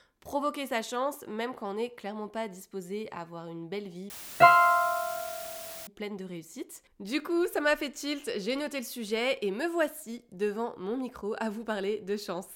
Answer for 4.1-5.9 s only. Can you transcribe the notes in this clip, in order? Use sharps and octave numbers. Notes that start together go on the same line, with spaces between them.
E5 F5 C6